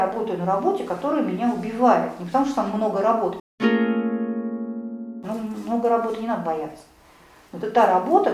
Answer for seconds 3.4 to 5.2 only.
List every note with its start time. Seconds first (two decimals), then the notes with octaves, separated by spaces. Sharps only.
3.60 A3 A#3 C#4 F4 G#4 A#4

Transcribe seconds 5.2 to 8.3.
ну много работы не надо бояться. Это та работа,